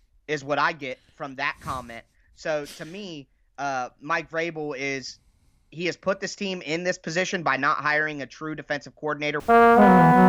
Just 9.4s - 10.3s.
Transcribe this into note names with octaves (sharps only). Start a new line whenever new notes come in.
A#3
G#3 B3
F#3
E3
F#3